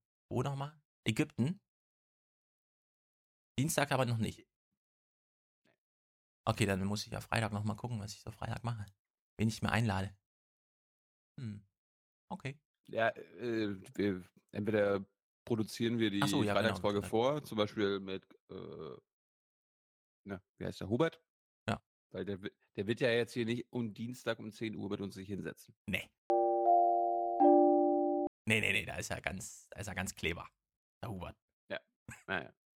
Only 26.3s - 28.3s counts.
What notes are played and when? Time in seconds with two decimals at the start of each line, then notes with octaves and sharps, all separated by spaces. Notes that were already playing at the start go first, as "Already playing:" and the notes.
Already playing: F4 A#4 D5 G5
26.66 F5
27.40 D4 F4 D5 G5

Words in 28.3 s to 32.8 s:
Nee, nee, nee, da ist er ganz, da ist er ganz kleber. Der Hubert. Naja.